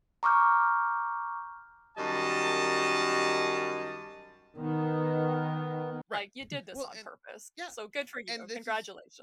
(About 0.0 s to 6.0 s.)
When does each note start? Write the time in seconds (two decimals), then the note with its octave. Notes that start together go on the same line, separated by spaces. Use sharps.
0.23 A#5 C#6 D6 F6 G6
1.98 F#2 D#3 G3 D#5 A5
4.57 D#3 B3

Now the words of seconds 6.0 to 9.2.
Right. Like, you did this Well, on and- purpose. yeah, So good for you. and this is- Congratulations.